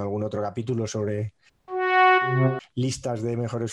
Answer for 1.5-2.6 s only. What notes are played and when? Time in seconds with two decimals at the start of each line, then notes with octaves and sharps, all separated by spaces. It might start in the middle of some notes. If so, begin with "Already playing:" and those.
1.70 F#4
2.24 C3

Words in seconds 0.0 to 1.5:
algún otro capítulo sobre